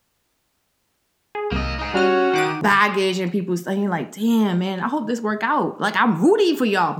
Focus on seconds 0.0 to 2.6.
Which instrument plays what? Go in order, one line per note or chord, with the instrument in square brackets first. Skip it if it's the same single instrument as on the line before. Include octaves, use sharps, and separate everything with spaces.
[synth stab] G#4
[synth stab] C2 [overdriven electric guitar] A#3 D#5
[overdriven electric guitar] D#4 G#4
[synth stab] G3 F6 [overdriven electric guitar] C#4 [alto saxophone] F#4
[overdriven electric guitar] D#3 [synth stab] F#5 D6 D#7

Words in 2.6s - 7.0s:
baggage and people saying like, damn man, I hope this work out. Like I'm rooting for y'all.